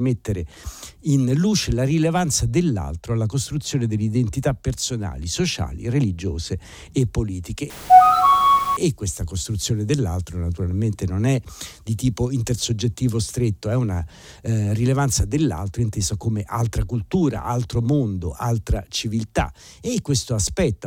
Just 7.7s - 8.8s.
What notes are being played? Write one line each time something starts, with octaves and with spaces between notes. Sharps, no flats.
F#5
D#6
E6
C#6